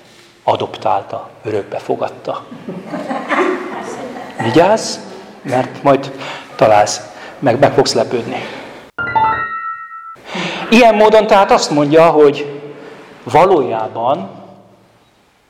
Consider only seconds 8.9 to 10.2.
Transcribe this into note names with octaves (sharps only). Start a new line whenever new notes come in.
F6
B6
A5
E6
A#6